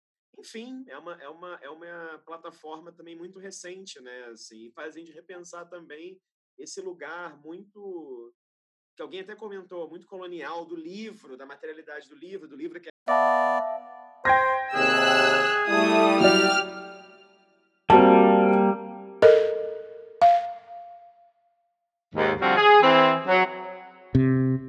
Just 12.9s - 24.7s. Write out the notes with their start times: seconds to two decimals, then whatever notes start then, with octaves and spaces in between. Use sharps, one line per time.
13.08 B3 D5 E5 F5 A5
14.25 C5 G5 G#6 A#6
14.74 D#2 C3 G#4 E6 F#6
15.68 G3 A3 E4 D#6
16.21 F#3 G4 D5 F6
17.90 G3 A#3 C4 F#4 A5
19.22 A4 A#4 D#5
20.22 F5
22.15 D#2 G#2
22.41 D3 F3 G3 C4 F4 F#4
22.57 G#4
22.82 E3 C4
23.28 F#3
24.15 C3